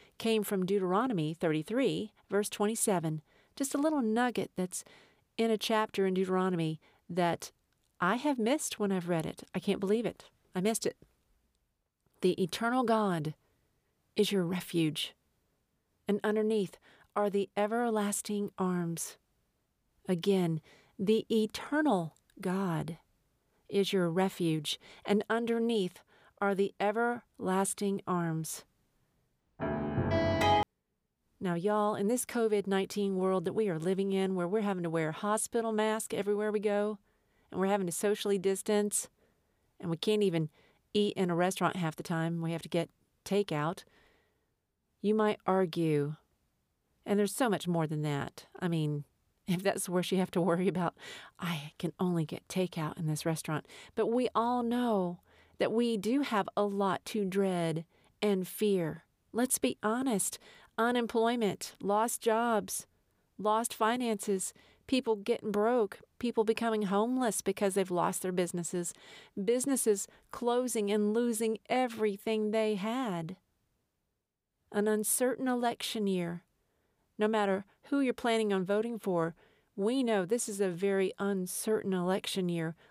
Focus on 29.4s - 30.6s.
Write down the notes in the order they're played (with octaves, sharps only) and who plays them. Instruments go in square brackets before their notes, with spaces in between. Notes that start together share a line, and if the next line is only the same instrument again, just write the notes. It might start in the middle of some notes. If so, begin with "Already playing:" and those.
[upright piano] E1 D2
[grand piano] F#1 G2
[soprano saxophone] E4
[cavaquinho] G#4 D#5 B5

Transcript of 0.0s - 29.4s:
came from Deuteronomy 33, verse 27? Just a little nugget that's in a chapter in Deuteronomy that I have missed when I've read it. I can't believe it. I missed it. The eternal God is your refuge, and underneath are the everlasting arms. Again, the eternal God is your refuge, and underneath are the everlasting arms.